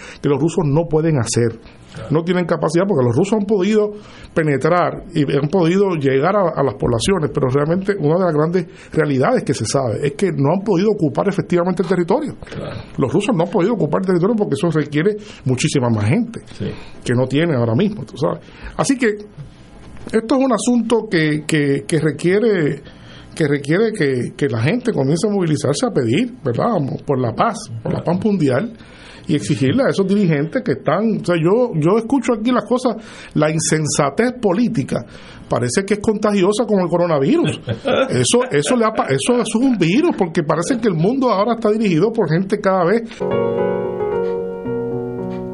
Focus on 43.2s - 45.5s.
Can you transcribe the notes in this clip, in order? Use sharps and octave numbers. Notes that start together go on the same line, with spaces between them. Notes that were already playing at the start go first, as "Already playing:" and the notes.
Already playing: C#3 F#3 G#4 B4
A#2 A#4 C#5
F#3 G#4 B4
F#3
G#4
F#3 A#4
F#3
B2 A#4
B2
F#3